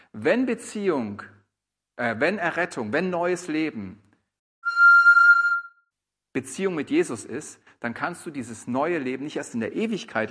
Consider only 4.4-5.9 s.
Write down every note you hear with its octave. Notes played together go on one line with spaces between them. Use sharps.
F6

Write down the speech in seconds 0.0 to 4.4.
Wenn Beziehung, äh, wenn Errettung, wenn neues Leben